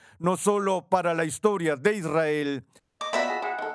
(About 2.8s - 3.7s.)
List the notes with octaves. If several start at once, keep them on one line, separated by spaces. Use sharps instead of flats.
D#5 D6
F3 B3 F#4 D5 E5 B5
F4 G#4
E4 G#4 F#5
D#3 A4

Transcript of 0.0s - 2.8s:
no solo para la historia de Israel,